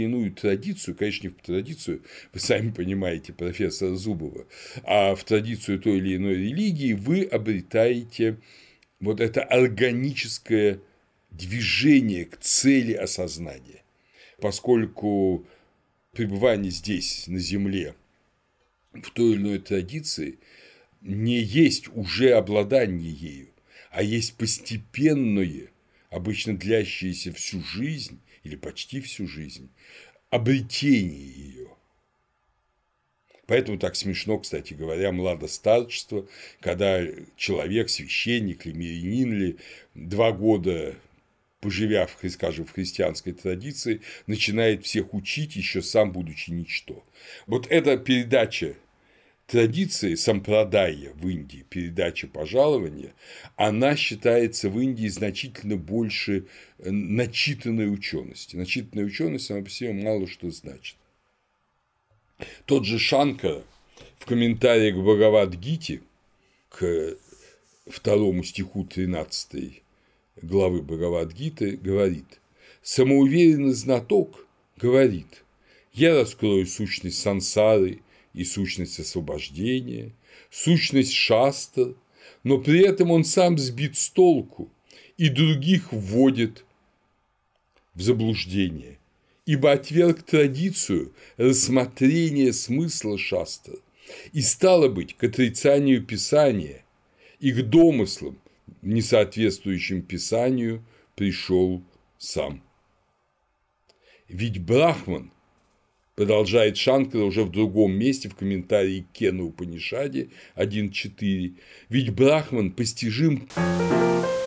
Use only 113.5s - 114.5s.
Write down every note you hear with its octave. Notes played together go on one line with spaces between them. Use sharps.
F2 C#5
A#4
C3 F3 A#3
A#4
C5